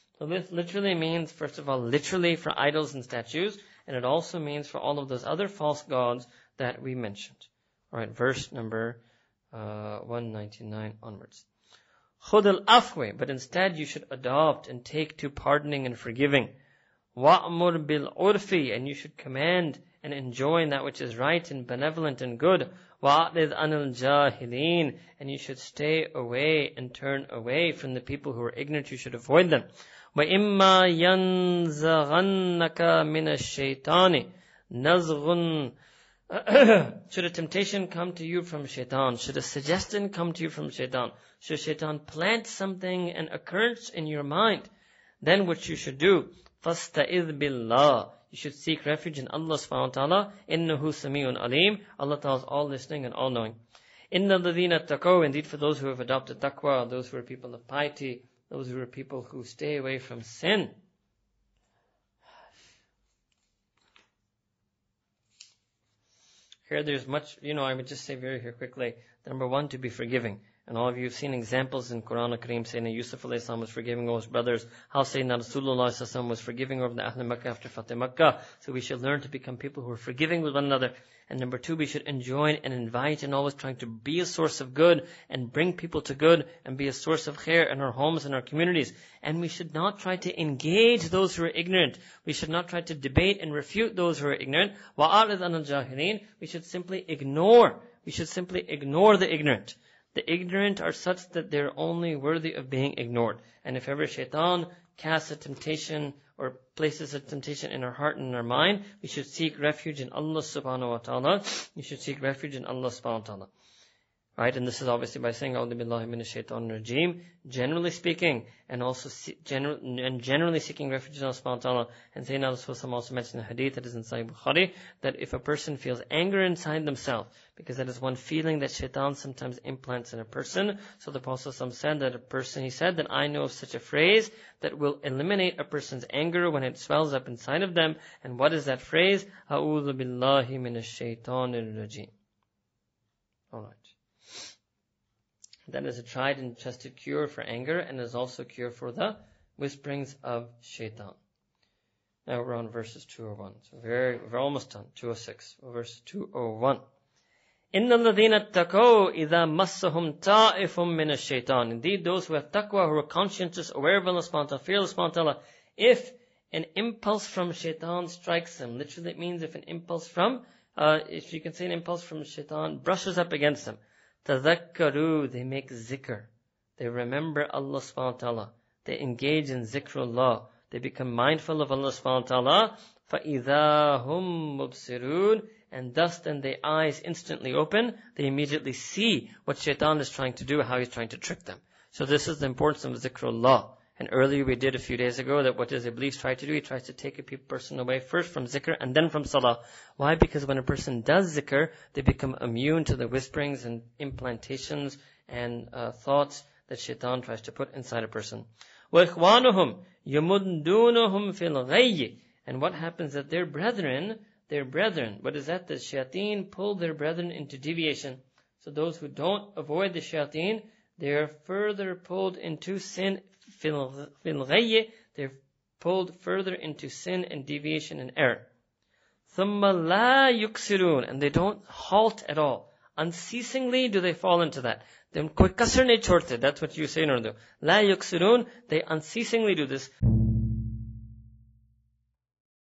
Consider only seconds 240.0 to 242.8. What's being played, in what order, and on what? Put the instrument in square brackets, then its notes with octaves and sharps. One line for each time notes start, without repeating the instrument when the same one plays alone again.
[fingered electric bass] B1 A2